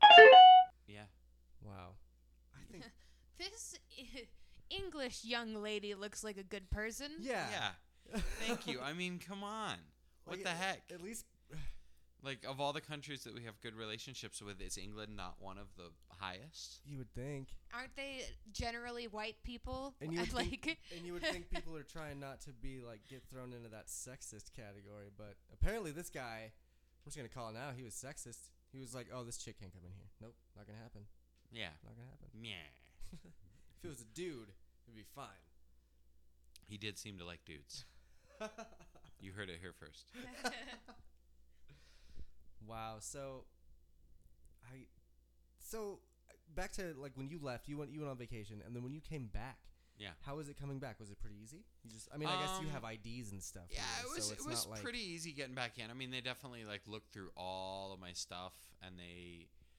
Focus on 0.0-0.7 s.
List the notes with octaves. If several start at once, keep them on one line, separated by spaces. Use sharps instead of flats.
G#5
F5
A4
C5
F#5